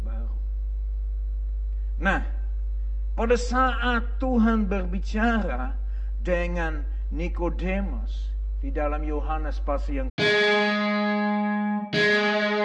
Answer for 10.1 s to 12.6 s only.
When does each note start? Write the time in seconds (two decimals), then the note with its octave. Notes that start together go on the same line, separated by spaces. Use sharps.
10.19 G#3
11.94 G#3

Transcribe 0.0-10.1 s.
baru. Nah, pada saat Tuhan berbicara dengan Nikodemus, di dalam Yohanes pasal yang